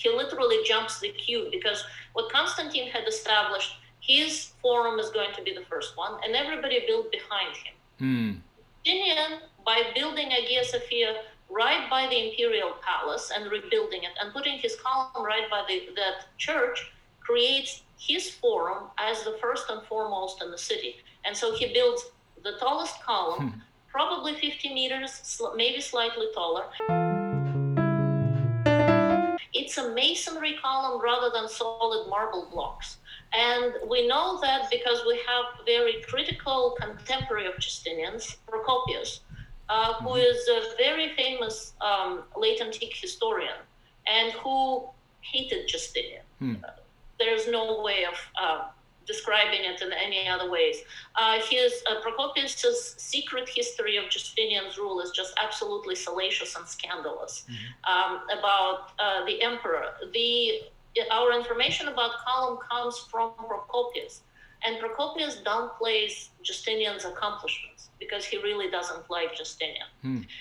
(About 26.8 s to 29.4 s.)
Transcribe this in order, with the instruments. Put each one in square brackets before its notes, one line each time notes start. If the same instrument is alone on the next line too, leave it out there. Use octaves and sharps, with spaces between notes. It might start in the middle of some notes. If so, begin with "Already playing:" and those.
Already playing: [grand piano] A4
[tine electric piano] E3 [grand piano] F4
[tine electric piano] G3
C#3
C#3
[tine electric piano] G3 [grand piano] E4
[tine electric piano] C#3
A#2
A#2
[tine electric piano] A#2 [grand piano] D4
[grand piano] D4
[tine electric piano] G3 [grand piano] E4
[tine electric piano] E4 [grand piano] F4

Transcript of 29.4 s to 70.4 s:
It's a masonry column rather than solid marble blocks. And we know that because we have very critical contemporary of Justinian's, Procopius, uh, who mm-hmm. is a very famous um, late antique historian and who hated Justinian. Hmm. Uh, there's no way of uh, describing it in any other ways. Uh, his uh, Procopius's secret history of Justinian's rule is just absolutely salacious and scandalous mm-hmm. um, about uh, the emperor. The our information about Column comes from Procopius, and Procopius downplays Justinian's accomplishments because he really doesn't like Justinian, hmm.